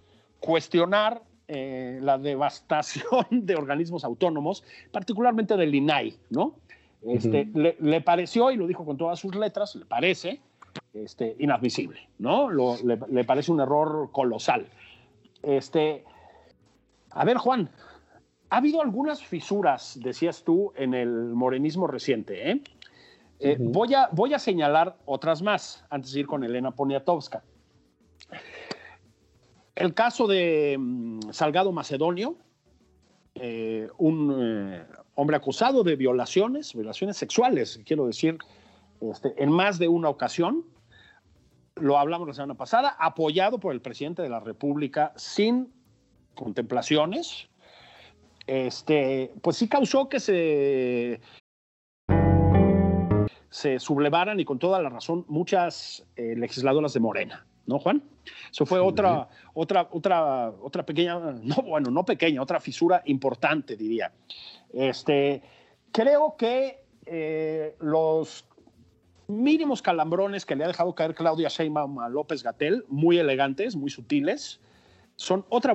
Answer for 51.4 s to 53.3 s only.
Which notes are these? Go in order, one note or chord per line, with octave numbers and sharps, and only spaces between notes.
F#1 G2 C#3 E3
F2 G3
G#2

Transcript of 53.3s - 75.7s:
se, sublevaran y con toda la razón muchas eh, legisladoras de Morena, ¿no, Juan? Eso fue sí. otra, otra, otra, otra pequeña, no, bueno, no pequeña, otra fisura importante, diría. Este, creo que eh, los mínimos calambrones que le ha dejado caer Claudia Sheinbaum a López Gatel, muy elegantes, muy sutiles, son otra